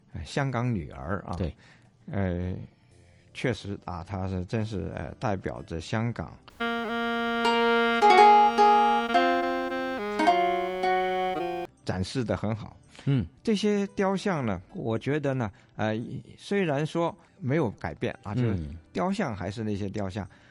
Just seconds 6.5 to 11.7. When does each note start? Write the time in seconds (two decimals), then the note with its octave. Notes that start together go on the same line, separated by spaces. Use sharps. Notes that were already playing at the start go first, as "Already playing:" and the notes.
6.60 A#3
6.85 G#3
6.89 A#3
7.45 A#4
8.01 A#3 G#4
8.10 F#4
8.18 G#4
8.58 G#4
9.09 A#3
9.14 C4 F4
9.42 C4
9.70 C4
9.99 G#3
10.19 D#4
10.27 F#3 F4
10.83 F#4
11.35 D#3
11.40 F3